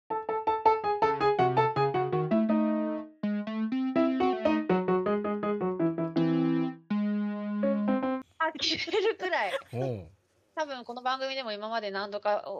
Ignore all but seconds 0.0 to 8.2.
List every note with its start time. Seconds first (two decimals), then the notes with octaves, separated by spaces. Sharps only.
0.10 A4 A5
0.29 A4 A5
0.47 A4 A5
0.65 A4 A5
0.84 G#4 G#5
1.02 C#3 A4 A5
1.20 G#4 G#5
1.39 C3 F#4 F#5
1.57 A4 A5
1.76 C#3 G#4 G#5
1.94 C#3 F#4 F#5
2.12 D#3 F#4 F#5
2.31 A3 E4 E5
2.49 A3 D#4 D#5
3.23 G#3
3.47 A3
3.72 C4
3.96 C4 E4 E5
4.20 C4 F#4 F#5
4.33 A3
4.45 D#4 D#5
4.69 F#3 F#4
4.88 F#3 F#4
5.06 G#3 G#4
5.24 G#3 G#4
5.43 G#3 G#4
5.61 F#3 F#4
5.79 E3 E4
5.98 E3 E4
6.16 E3 C4 E4
6.90 G#3
7.63 C#4
7.88 C4
8.03 C4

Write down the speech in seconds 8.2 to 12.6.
呆れるくらい。多分この番組でも今まで何度か